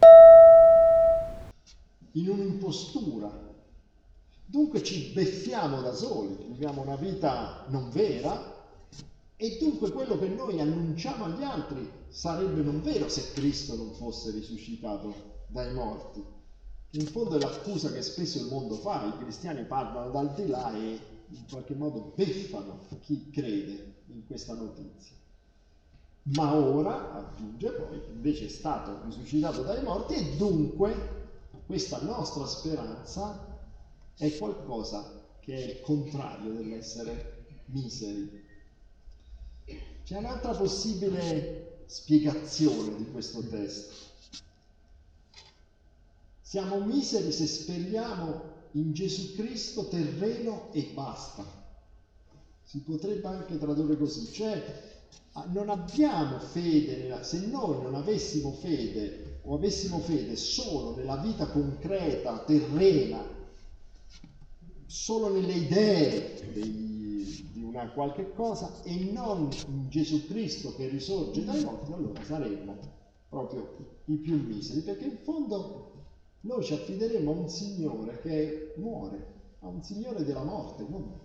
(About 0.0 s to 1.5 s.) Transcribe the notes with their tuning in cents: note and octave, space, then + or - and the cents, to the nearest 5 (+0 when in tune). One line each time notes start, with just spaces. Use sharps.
E5 +0